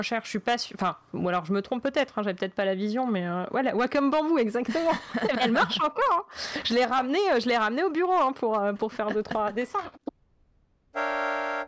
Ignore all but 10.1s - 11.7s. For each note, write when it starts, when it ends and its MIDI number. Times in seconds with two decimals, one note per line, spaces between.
10.96 11.61 62
10.96 11.61 70
10.96 11.61 73
10.96 11.61 76
10.96 11.61 77
10.96 11.61 79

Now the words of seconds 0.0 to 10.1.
chères. Je suis pas, enfin, ou alors je me trompe peut-être. Hein, J'avais peut-être pas la vision, mais ouais, la Wacom bambou, exactement. Elle marche encore. Hein. Je l'ai ramené, je l'ai ramené au bureau Hein, pour, euh, pour faire deux, trois dessins.